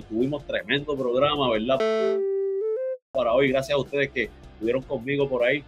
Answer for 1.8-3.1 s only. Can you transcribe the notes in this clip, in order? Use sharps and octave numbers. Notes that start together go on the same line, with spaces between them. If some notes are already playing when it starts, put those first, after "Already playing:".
Already playing: A3
G4
A4
C5